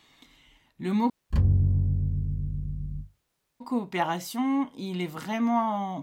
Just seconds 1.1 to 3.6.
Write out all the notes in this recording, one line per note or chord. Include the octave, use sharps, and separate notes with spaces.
F#1 D2